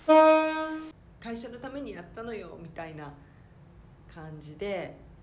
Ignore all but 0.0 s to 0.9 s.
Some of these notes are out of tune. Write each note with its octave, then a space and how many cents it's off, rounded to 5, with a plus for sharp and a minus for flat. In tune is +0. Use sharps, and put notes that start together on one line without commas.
D#4 +15